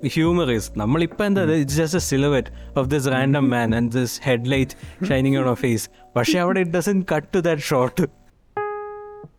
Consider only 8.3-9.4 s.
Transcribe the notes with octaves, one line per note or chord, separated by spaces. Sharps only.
G#4